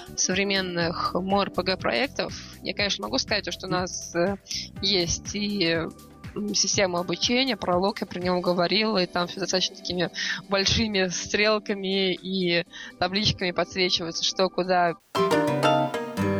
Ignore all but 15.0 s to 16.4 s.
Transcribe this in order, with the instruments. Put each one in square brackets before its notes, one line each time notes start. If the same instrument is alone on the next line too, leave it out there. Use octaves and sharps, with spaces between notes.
[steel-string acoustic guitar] F3 G4 A#4 [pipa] E5 C6
[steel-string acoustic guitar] D#3 F4 [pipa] D4 A#4
[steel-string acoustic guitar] C#3 B3
[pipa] D#4 A4 F5
[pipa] A#3 [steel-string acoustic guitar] D#5
[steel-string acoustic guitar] G2 D#3 G3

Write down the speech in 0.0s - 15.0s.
современных MORPG проектов. Я, конечно, могу сказать, что у нас э, есть и систему обучения, пролог, я про него говорила, и там все достаточно такими большими стрелками и табличками подсвечивается, что куда.